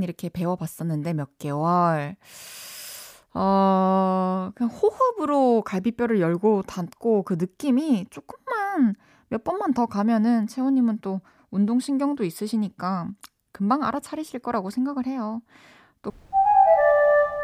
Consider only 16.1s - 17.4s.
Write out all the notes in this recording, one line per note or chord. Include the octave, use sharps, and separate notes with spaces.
G5
G#5
G5
E5
D5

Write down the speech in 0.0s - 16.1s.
이렇게 배워봤었는데 몇 개월. 어, 그냥 호흡으로 갈비뼈를 열고 닫고 그 느낌이 조금만 몇 번만 더 가면은 채원님은 또 운동신경도 있으시니까 금방 알아차리실 거라고 생각을 해요. 또